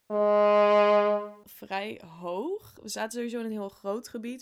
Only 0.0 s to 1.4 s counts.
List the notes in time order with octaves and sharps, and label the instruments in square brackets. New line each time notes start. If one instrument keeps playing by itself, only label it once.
[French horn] G#3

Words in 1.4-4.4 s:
vrij hoog. We zaten sowieso in een heel groot gebied.